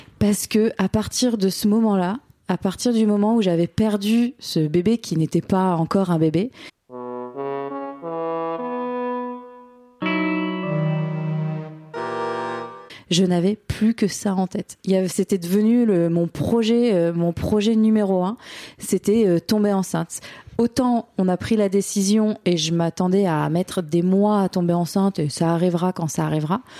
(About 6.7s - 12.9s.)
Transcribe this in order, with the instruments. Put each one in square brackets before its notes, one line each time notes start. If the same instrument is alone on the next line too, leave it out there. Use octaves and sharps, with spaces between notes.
[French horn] B2
C#3
C#4
E3
B3
[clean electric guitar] F#3 E4 [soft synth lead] D#4
[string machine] D#3 [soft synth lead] D5
[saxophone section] A#2 E3 G4 A#4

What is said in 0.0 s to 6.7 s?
Parce que à partir de ce moment-là, à partir du moment où j'avais perdu ce bébé qui n'était pas encore un bébé,